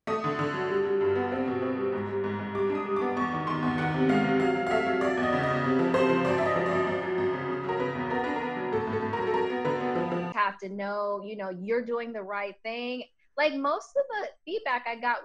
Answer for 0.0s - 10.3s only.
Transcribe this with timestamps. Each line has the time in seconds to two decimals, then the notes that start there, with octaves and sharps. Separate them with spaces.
0.07 A3 D#6
0.24 D3
0.39 D3
0.54 F#3
0.69 G3
0.85 G3
1.01 G2
1.15 B3
1.32 C4
1.47 B2
1.62 C4
1.78 G3
1.92 G#2
2.09 G3
2.24 G#2
2.39 G#2
2.55 G3 D6
2.70 D4
2.75 D#6
2.86 G3
2.96 B3 D6
3.17 E2 C#6
3.32 D#3
3.47 D#3 C6
3.63 E2
3.78 D#3 F#5
3.94 C3
4.09 G#3 F5
4.24 C3
4.40 F#3 F5
4.56 F#3
4.67 F5
4.71 A3 E5
4.86 F#3
5.01 F#3 D5
5.17 E2
5.23 D#5
5.32 C#3
5.43 C#3 D#5
5.64 C3
5.79 F3
5.94 C3 C5
6.10 F3
6.25 F#2 D5
6.38 F#2 E5
6.46 D#5
6.56 F3
6.66 D5
6.71 F#2
6.87 F#2
7.03 F#3
7.18 F#2
7.33 C#3
7.48 C#3
7.64 F#3 A#4
7.80 C#3 B4
7.95 E2
8.10 B3 A#4
8.24 D4 B4
8.36 A#4
8.41 B3
8.57 F#3
8.72 A2 A4
8.87 A2
8.93 A4
9.02 A2
9.13 A#4
9.19 F#3
9.27 A4
9.34 F#3 A#4
9.50 B3
9.65 D3 B4
9.80 B3
9.95 F3
10.12 F3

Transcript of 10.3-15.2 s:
have to know you know you're doing the right thing like most of the feedback i got